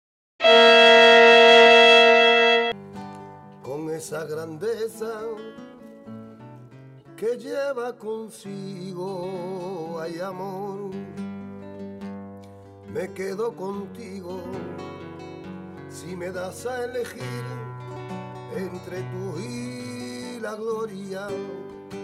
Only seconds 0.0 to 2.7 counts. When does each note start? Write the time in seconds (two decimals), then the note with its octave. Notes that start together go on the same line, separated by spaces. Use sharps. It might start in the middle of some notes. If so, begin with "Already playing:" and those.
0.42 A#3 E5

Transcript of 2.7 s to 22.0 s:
con esa grandeza que lleva consigo, hay amor, me quedo contigo. Si me das a elegir entre tú y la gloria,